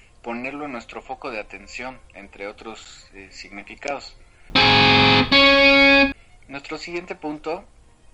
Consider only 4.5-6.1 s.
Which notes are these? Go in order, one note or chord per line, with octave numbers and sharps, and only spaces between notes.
C4 G#4
C#4